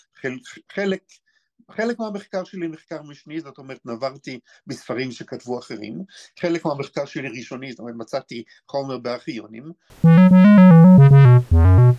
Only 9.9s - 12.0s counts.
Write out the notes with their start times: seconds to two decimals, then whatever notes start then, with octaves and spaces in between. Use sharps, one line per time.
10.04 E3
10.18 F#3
10.31 F#3
10.44 G#3
10.58 F#3
10.71 E3
10.84 F#3
10.98 C#3
11.11 C#3
11.25 B2
11.51 E2
11.65 F#2
11.78 B2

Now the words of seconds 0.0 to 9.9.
חלק, חלק מהמחקר שלי מחקר משני, זאת אומרת נברתי בספרים שכתבו אחרים, חלק מהמחקר שלי ראשוני, זאת אומרת מצאתי חומר בארכיונים,